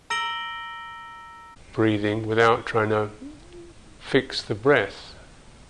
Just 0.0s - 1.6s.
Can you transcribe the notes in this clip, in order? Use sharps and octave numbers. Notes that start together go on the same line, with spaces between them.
A#5 E6 A#6 D7 F#7 G7